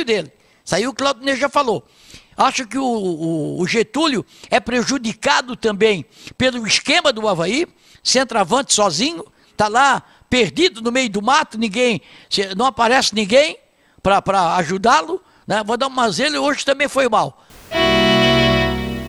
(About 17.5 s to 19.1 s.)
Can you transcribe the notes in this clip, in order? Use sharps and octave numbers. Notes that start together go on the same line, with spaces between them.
C2 G3 A#3 E4 F#4